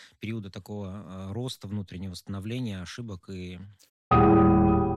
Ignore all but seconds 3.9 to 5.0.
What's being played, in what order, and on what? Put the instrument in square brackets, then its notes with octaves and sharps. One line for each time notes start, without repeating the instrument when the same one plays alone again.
[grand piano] D#1 A2 G3 G#4 F#5 D#6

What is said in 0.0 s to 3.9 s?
периода такого э, роста внутреннего становления, ошибок и...